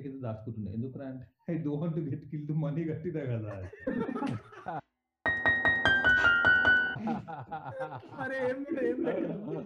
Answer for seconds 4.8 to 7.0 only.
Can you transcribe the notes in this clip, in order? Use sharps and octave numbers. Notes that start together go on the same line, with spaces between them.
A#6
A#6
A#6
G6
F#6
F6
F#6
F#6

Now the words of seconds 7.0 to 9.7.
అరే ఏం.